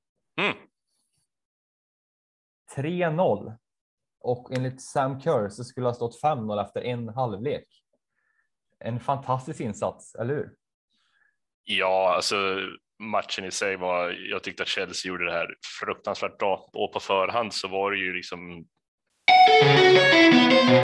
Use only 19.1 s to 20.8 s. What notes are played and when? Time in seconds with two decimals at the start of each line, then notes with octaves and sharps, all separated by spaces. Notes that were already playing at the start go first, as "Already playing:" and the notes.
19.29 F#5
19.48 A4
19.62 C#3
19.76 F#4
19.96 C#5
20.12 E4
20.33 B3
20.51 C5
20.68 B2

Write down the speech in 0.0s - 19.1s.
Mm. 3-0 och enligt Sam Kerr så skulle ha stått 5-0 efter en halvlek. En fantastisk insats, eller hur? Ja, alltså matchen i sig var, jag tyckte att Chelsea gjorde det här fruktansvärt bra och på förhand så var det ju liksom,